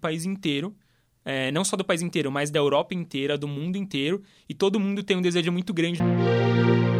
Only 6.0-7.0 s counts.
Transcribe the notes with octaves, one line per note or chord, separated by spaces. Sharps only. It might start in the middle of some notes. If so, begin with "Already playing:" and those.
Already playing: A#2 F3
G4 A#4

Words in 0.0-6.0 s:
país inteiro. É, não só do país inteiro, mas da Europa inteira, do mundo inteiro. E todo mundo tem um desejo muito grande